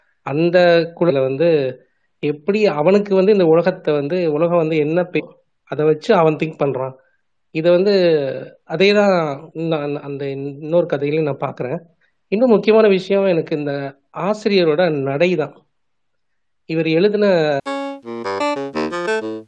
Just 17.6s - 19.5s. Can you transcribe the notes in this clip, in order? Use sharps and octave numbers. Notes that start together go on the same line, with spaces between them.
C#4
A#2
G2
D4
C#3
D#2
F3
A3
A2